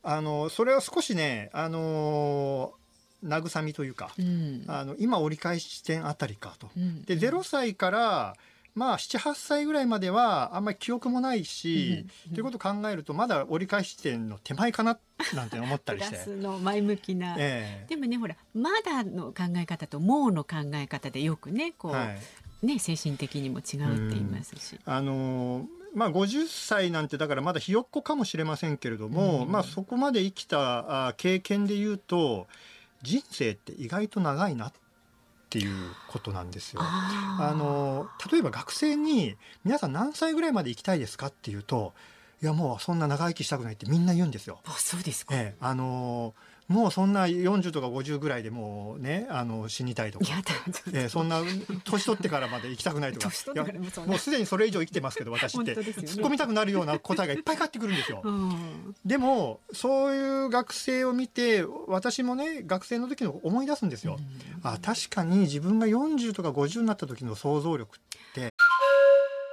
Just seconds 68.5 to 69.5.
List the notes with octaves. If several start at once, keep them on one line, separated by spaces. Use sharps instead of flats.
F6
C6
C#5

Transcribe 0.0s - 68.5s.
あのそれは少しねあの慰みというか、うん。あの今折り返し地点あたりかと。うん。で0歳から まあ78歳ぐらいまではあんまり記憶もないし、ということを考えるとまだ折り返し地点の手前かな なんて思ったプラりして。スの前向きな、ええ。でもねほらまだの考え方ともうの考え方でよくねこう、はい。ね精神的にも違うって言いますし。あのーまあ、50歳なんてだからまだひよっこかもしれませんけれども、うん。まあ、そこまで生きたあ経験で言うと人生って意外と長いなっていうことなんですよ。あの例えば学生に皆さん何歳ぐらいまで生きたいですかっていうといやもうそんな長生きしたくないってみんな言うんですよ。あそうですか。ええ、あの もうそんな40とか50ぐらいでもうねあの死にたいとか。やだええ、そんな年取ってからまで行きたくないとか いやもうすでにそれ以上生きてますけど私って、ね突っ込みたくなるような答えがいっぱい返ってくるんですよ。うんでもそういう学生を見て私もね学生の時の思い出すんですよ。あ確かに自分が40とか50になった時の想像力って